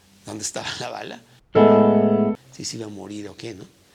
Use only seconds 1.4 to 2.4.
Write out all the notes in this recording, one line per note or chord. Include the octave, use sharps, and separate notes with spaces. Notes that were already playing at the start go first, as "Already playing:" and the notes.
A2 G#3 B3 E4 A4